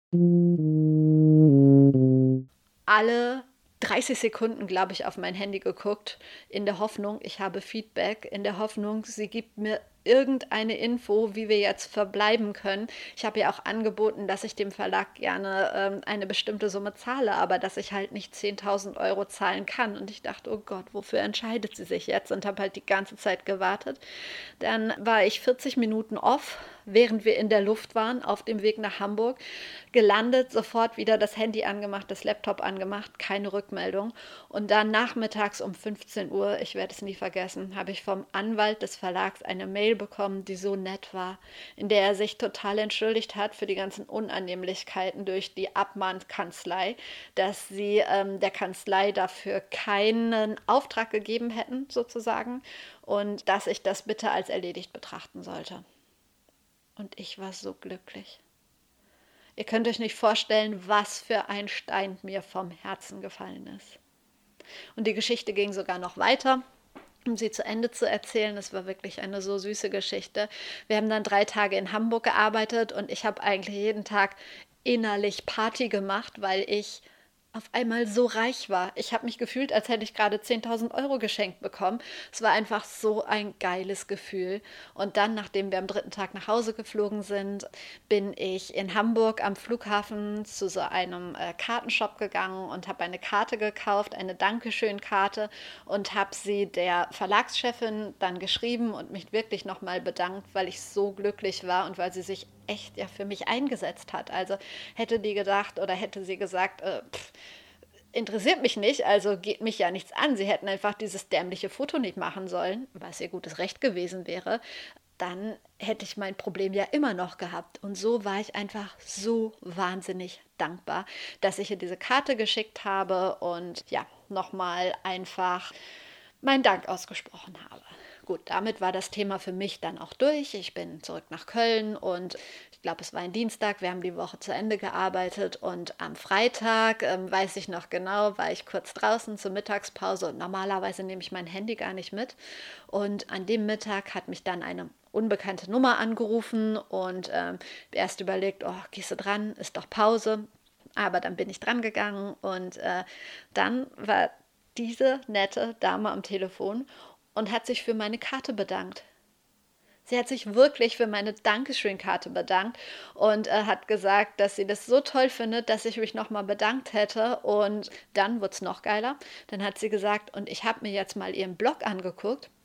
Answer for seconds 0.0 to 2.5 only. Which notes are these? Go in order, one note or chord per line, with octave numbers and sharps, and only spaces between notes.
F3
D#3
C#3
C3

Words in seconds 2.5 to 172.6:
alle 30 Sekunden, glaube ich, auf mein Handy geguckt, in der Hoffnung, ich habe Feedback, in der Hoffnung, sie gibt mir irgendeine Info, wie wir jetzt verbleiben können. Ich habe ja auch angeboten, dass ich dem Verlag gerne ähm, eine bestimmte Summe zahle, aber dass ich halt nicht 10.000 Euro zahlen kann. Und ich dachte, oh Gott, wofür entscheidet sie sich jetzt? Und habe halt die ganze Zeit gewartet. Dann war ich 40 Minuten off, während wir in der Luft waren, auf dem Weg nach Hamburg. Gelandet, sofort wieder das Handy angemacht, das Laptop angemacht, keine Rückmeldung. Und dann nachmittags um 15 Uhr, ich werde es nie vergessen, habe ich vom Anwalt des Verlags eine Mail Mail bekommen, die so nett war, in der er sich total entschuldigt hat für die ganzen Unannehmlichkeiten durch die Abmahnkanzlei, dass sie ähm, der Kanzlei dafür keinen Auftrag gegeben hätten, sozusagen, und dass ich das bitte als erledigt betrachten sollte. Und ich war so glücklich. Ihr könnt euch nicht vorstellen, was für ein Stein mir vom Herzen gefallen ist. Und die Geschichte ging sogar noch weiter um sie zu Ende zu erzählen. Es war wirklich eine so süße Geschichte. Wir haben dann drei Tage in Hamburg gearbeitet und ich habe eigentlich jeden Tag innerlich Party gemacht, weil ich auf einmal so reich war. Ich habe mich gefühlt, als hätte ich gerade 10.000 Euro geschenkt bekommen. Es war einfach so ein geiles Gefühl. Und dann, nachdem wir am dritten Tag nach Hause geflogen sind, bin ich in Hamburg am Flughafen zu so einem äh, Kartenshop gegangen und habe eine Karte gekauft, eine Dankeschön-Karte und habe sie der Verlagschefin dann geschrieben und mich wirklich nochmal bedankt, weil ich so glücklich war und weil sie sich echt ja für mich eingesetzt hat. Also hätte die gedacht oder hätte sie gesagt, äh, pff, interessiert mich nicht, also geht mich ja nichts an. Sie hätten einfach dieses dämliche Foto nicht machen sollen, was ihr gutes Recht gewesen wäre. Dann hätte ich mein Problem ja immer noch gehabt. Und so war ich einfach so wahnsinnig dankbar, dass ich ihr diese Karte geschickt habe und ja, nochmal einfach meinen Dank ausgesprochen habe. Gut, damit war das Thema für mich dann auch durch. Ich bin zurück nach Köln und ich glaube, es war ein Dienstag. Wir haben die Woche zu Ende gearbeitet und am Freitag, ähm, weiß ich noch genau, war ich kurz draußen zur Mittagspause und normalerweise nehme ich mein Handy gar nicht mit. Und an dem Mittag hat mich dann eine unbekannte Nummer angerufen und ähm, erst überlegt, oh, gehst du dran, ist doch Pause. Aber dann bin ich dran gegangen und äh, dann war diese nette Dame am Telefon und hat sich für meine Karte bedankt. Sie hat sich wirklich für meine Dankeschön-Karte bedankt und äh, hat gesagt, dass sie das so toll findet, dass ich mich nochmal bedankt hätte. Und dann wurde es noch geiler. Dann hat sie gesagt, und ich habe mir jetzt mal ihren Blog angeguckt.